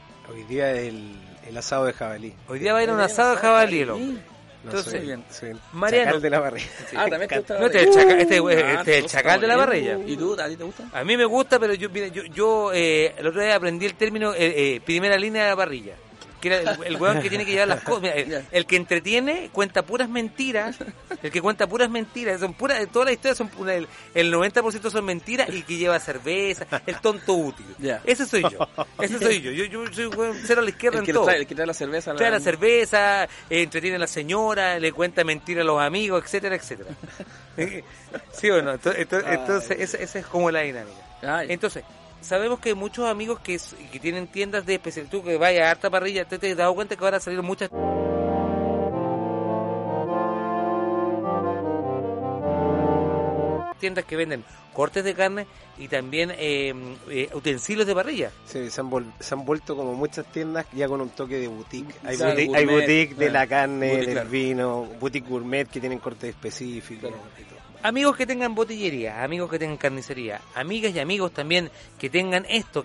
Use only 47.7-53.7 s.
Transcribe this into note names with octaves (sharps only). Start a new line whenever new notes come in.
F2 D#3 G3 A#3
C4
A#3
A2 C3 F3 C4
A#3
A3
A#3
D#3 D#4
A2 F3 F4
G2 F3 G3 G4
F3 F4
D#3 D#4
C3 C4
A#3
C3 C4
F2 D3 D#3 G3 D4
C4
D4
D#4
F4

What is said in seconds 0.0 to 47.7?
Hoy día el, el asado de jabalí. Hoy día va a ir un asado de jabalí, loco. No, Entonces, soy- bien. soy el Mariano. chacal de la barriga. Ah, también te gusta la No, este es el parrilla. chacal- este- este es el entonces chacal de la parrilla. bien. ¿Y tú, a ti te gusta? A mí me gusta, pero yo, mira, yo, yo eh, el otro día aprendí el término eh, eh, primera línea de la parrilla. Que era el, el weón que tiene que llevar las cosas. Mira, el, que entretiene cuenta puras mentiras. El que cuenta puras mentiras. Son puras, todas las historias son el, el 90% son mentiras y que lleva cerveza. El tonto útil. Ya. Ese soy yo. Ese soy yo. Yo, yo soy weón cero a la izquierda El en que, todo. trae, el que trae la cerveza. Trae la cerveza, eh, entretiene a la señora, le cuenta mentiras a los amigos, etcétera, etcétera. ¿Sí o no? Entonces, entonces, entonces esa, esa es como la dinámica. Entonces, sabemos que hay muchos amigos que, que tienen tiendas de especial. Tú que vayas a harta parrilla, te, te has dado cuenta que ahora salieron muchas